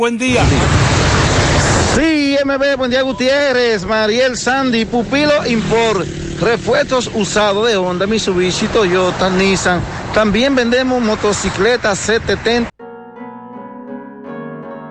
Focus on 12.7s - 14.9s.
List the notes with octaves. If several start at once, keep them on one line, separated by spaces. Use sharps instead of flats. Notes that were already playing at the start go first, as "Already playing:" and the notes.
B2 F#3 A#3 A#4
B2 F#3 A#3 B4
C#3 G#3 B3
C#3 G#3 B3
F#2 D#3 F#3 A#3 C#5
F#2 D#3 F#3 A#3
C#5